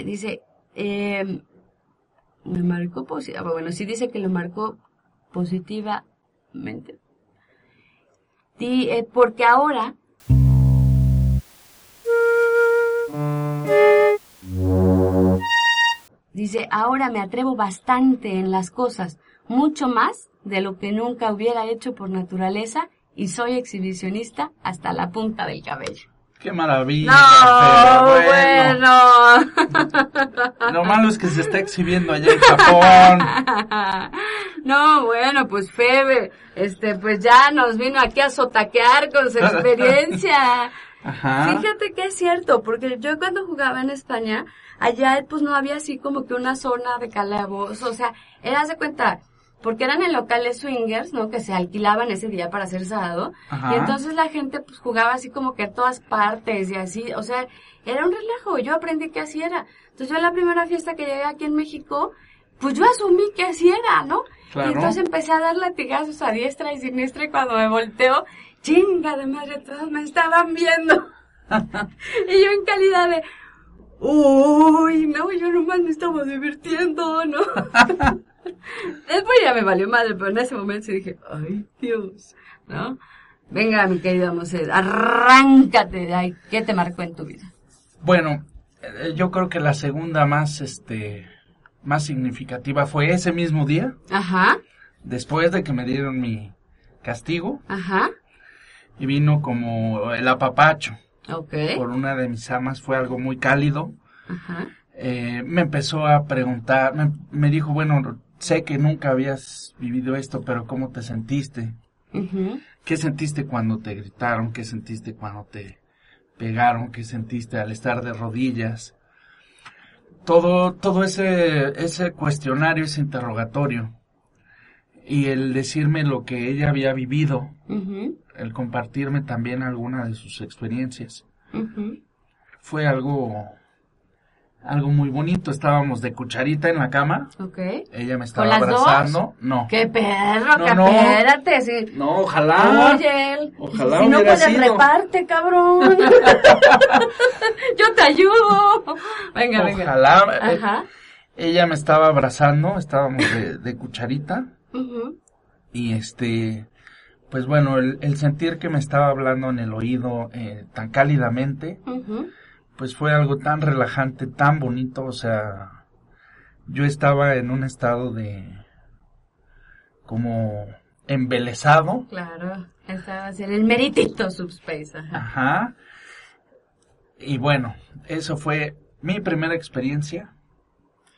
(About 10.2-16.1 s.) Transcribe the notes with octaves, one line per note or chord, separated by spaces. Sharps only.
C2 C3
A#4
D3
G#4 D5
F#2
A#5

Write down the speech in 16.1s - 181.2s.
Dice, ahora me atrevo bastante en las cosas, mucho más de lo que nunca hubiera hecho por naturaleza y soy exhibicionista hasta la punta del cabello. ¡Qué maravilla! No, bueno. Lo malo es que se está exhibiendo allá en Japón. No, bueno, pues Febe, este, pues ya nos vino aquí a sotaquear con su experiencia. Ajá. Fíjate que es cierto, porque yo cuando jugaba en España, allá pues no había así como que una zona de calabozo, o sea, era de cuenta, porque eran en locales swingers, ¿no? Que se alquilaban ese día para hacer sábado. Ajá. Y entonces la gente pues jugaba así como que a todas partes y así, o sea, era un relajo, yo aprendí que así era. Entonces yo en la primera fiesta que llegué aquí en México, pues yo asumí que así era, ¿no? Claro. Y entonces empecé a dar latigazos a diestra y siniestra y cuando me volteo, chinga de madre, todos me estaban viendo. y yo en calidad de, uy, no, yo nomás me estaba divirtiendo, ¿no? Después ya me valió madre, pero en ese momento sí dije, ay, Dios, ¿no? Venga, mi querida Moses, arráncate de ahí. ¿Qué te marcó en tu vida? Bueno, eh, yo creo que la segunda más, este, más significativa fue ese mismo día, Ajá, después de que me dieron mi castigo, ajá, y vino como el apapacho por una de mis amas, fue algo muy cálido. ajá, Eh, me empezó a preguntar, me, me dijo, bueno, sé que nunca habías vivido esto, pero ¿cómo te sentiste? ¿Qué sentiste cuando te gritaron? ¿Qué sentiste cuando te pegaron? ¿Qué sentiste al estar de rodillas? Todo, todo ese, ese cuestionario, ese interrogatorio. Y el decirme lo que ella había vivido, el compartirme también alguna de sus experiencias, fue algo, algo muy bonito. Estábamos de cucharita en la cama, ella me estaba dos? abrazando. No. ¡Qué perro, No, que no. espérate! No, ojalá. Oye, Ojalá si no puedes sido. reparte, cabrón. Yo te ayudo. Venga, venga. Ojalá. eh, Ajá. Ella me estaba abrazando, estábamos de, de cucharita y este, pues bueno, el, el sentir que me estaba hablando en el oído eh, tan cálidamente, pues fue algo tan relajante, tan bonito, o sea, yo estaba en un estado de como embelesado, Claro, estabas en el meritito subspace. Ajá. ajá, y bueno, eso fue mi primera experiencia